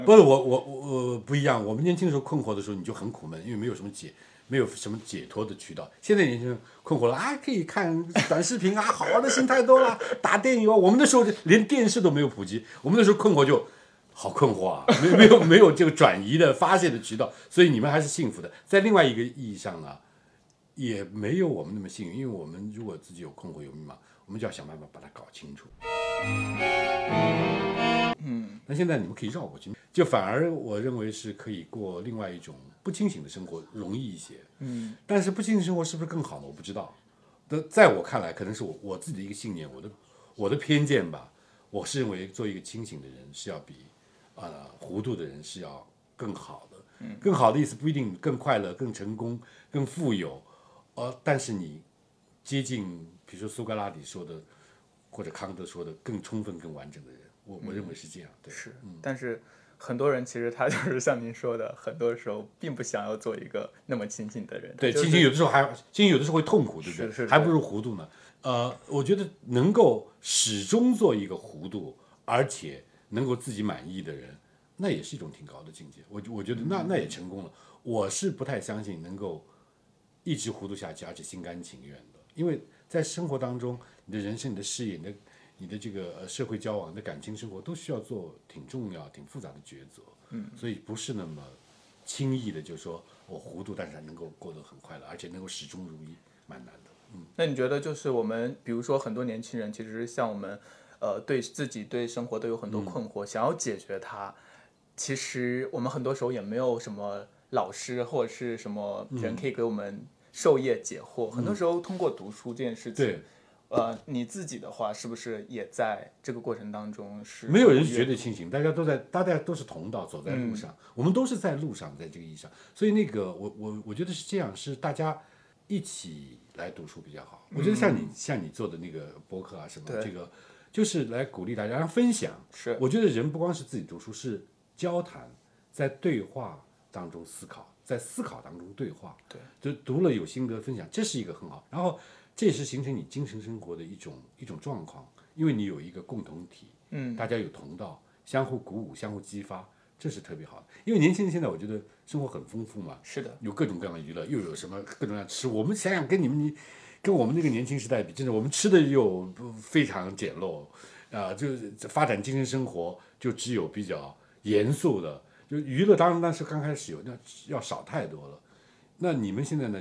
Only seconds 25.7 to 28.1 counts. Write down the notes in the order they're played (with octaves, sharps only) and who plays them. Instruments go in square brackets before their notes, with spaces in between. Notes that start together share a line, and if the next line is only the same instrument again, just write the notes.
[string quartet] A#4 D#5 E5
G#2 C4 D#6
F#4 G4 C#5 F5 G5 G#5
A#2 D#3 E3 G#3 A3 A4
G3 A#3
E3 A#3